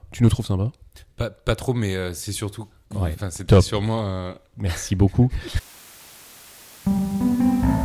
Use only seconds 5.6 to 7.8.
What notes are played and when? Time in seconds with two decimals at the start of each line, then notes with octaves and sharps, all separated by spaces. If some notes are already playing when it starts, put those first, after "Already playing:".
6.87 G3
7.21 B3
7.40 C4
7.62 A1